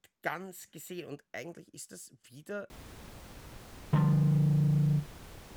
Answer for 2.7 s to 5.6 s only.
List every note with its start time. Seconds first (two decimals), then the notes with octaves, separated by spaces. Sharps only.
3.93 D3 F3 G3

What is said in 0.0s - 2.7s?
ganz gesehen und eigentlich ist das wieder.